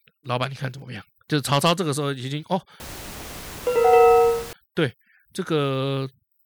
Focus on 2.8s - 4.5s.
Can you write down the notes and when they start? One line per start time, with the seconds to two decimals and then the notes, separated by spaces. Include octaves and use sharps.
3.67 B4
3.76 A#4
3.84 F#5
3.93 A#4